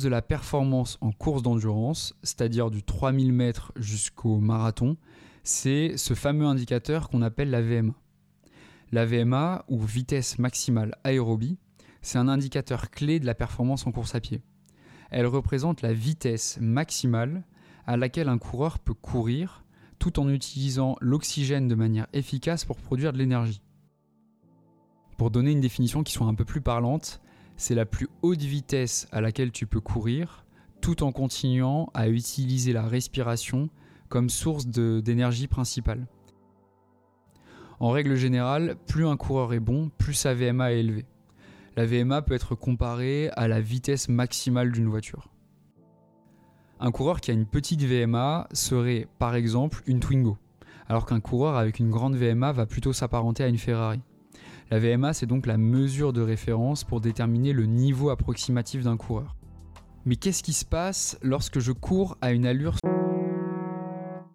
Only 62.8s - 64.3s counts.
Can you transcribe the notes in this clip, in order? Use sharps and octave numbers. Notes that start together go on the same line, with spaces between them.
E3 F#3